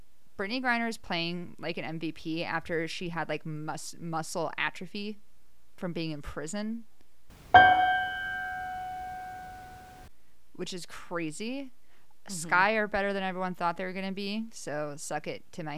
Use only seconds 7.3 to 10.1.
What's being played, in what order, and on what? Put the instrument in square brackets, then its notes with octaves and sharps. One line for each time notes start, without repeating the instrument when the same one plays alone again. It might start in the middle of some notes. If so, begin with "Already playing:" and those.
[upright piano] F#5 G6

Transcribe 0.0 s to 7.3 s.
Brittney Griner is playing like an MVP after she had like mus- muscle atrophy from being in prison,